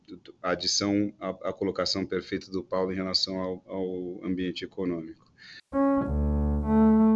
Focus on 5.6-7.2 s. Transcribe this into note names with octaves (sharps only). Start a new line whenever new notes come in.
C#4
D2
A3